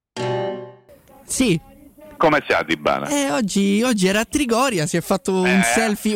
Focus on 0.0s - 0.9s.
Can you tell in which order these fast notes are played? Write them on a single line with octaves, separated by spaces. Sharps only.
B2 G3 F2